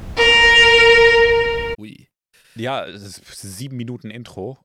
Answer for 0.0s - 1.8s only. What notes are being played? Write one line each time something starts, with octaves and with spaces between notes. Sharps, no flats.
A#4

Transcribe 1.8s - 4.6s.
Hui. Ja, sieben Minuten Intro.